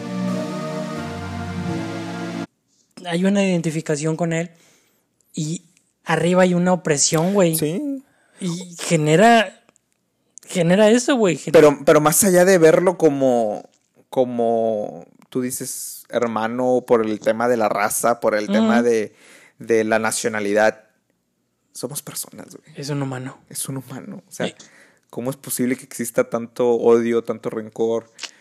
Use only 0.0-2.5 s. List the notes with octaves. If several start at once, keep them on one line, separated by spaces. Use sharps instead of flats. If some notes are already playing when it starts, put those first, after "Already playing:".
Already playing: B2 F#3 A#3 D4 D5
D#3 F#3 A#3 D4 D#5
F#2 D3 F3 A#3 F5
A2 F3 A#3 C#4 E4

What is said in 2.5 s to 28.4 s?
Hay una identificación con él y arriba hay una opresión, güey. Sí. Y genera. Genera eso, güey. Pero, pero más allá de verlo como, como tú dices, hermano, por el tema de la raza, por el tema de, de la nacionalidad, somos personas, güey. Es un humano. Es un humano. O sea, Sí. ¿cómo es posible que exista tanto odio, tanto rencor,